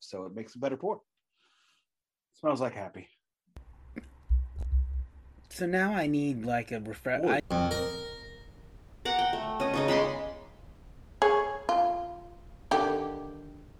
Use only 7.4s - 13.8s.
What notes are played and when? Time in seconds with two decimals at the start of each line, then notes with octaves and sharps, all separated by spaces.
7.51 F2
7.71 A#4
9.05 F#5 A#5 D6
9.19 G5
9.33 A3
9.60 C#4 D#5
9.74 C#3 D#4 D#5
9.88 G#3 B5 C6 D6
11.22 G#4 C#5
11.69 F4
12.71 D3 D#3 G4